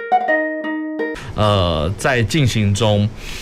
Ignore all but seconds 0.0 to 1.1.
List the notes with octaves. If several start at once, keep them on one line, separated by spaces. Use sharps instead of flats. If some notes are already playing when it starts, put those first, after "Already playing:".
Already playing: A#4
F#5
F5
D#4 D#5
D#4
A#4